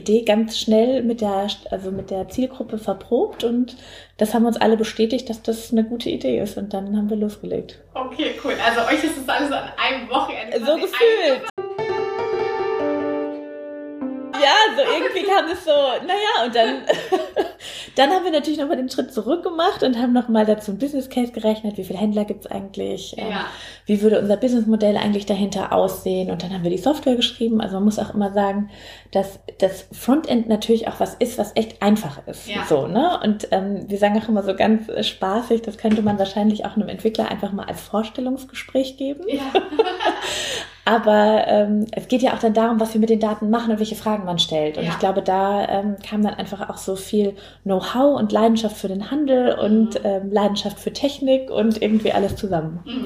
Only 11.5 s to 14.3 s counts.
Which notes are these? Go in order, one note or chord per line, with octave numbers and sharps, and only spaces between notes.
G4
A4
G4
A4
A#4
G4
A4
G4
D4
D4
C4